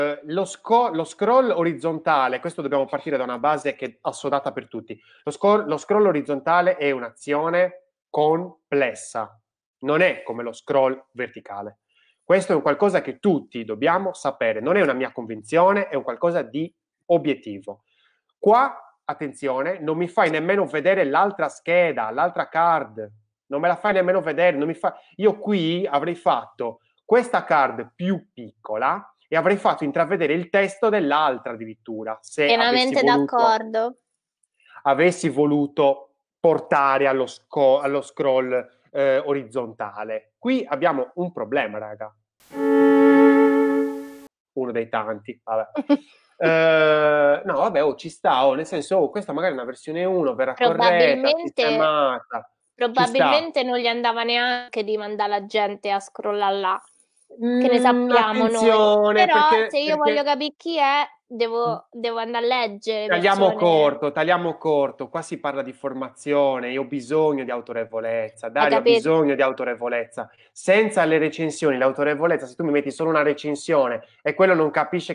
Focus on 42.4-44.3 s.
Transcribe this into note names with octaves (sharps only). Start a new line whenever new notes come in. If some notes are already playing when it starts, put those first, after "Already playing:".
C#4 A4